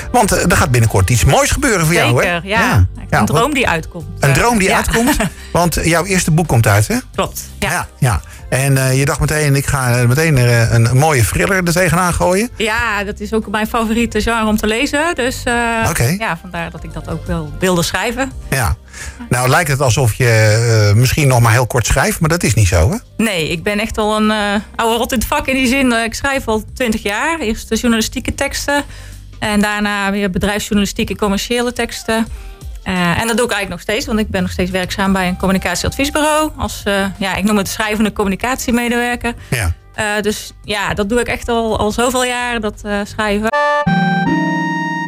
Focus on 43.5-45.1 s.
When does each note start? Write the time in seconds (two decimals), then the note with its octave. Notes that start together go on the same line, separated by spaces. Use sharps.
43.53 D5 A5
43.87 E3 F#3 A3 G5
44.26 C#4 D#4 E4 A#5